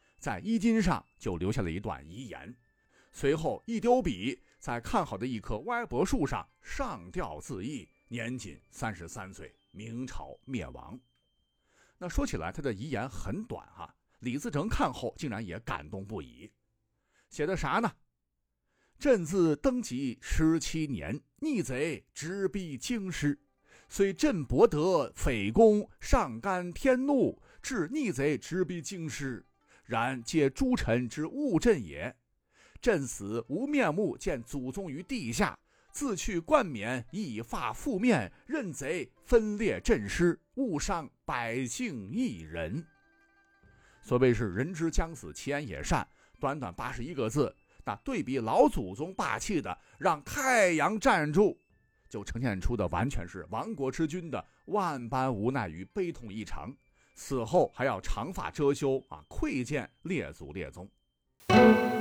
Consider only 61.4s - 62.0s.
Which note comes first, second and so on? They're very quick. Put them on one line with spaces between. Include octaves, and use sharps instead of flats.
F#4 A3 B3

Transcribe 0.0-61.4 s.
在衣襟上就留下了一段遗言。随后一丢笔，在看好的一棵歪脖树上上吊自缢，年仅三十三岁，明朝灭亡。那说起来，他的遗言很短哈。李自成看后竟然也感动不已。写的啥呢？朕自登基十七年，逆贼直逼京师，虽朕博得匪功，上甘天怒，致逆贼直逼京师，然皆诸臣之误朕也。朕死无面目见祖宗于地下，自去冠冕，以发覆面，任贼分裂朕师，误伤百姓一人。所谓是人之将死，其言也善。短短八十一个字，那对比老祖宗霸气的让太阳站住，就呈现出的完全是亡国之君的万般无奈与悲痛异常。死后还要长发遮羞啊，窥见列祖列宗。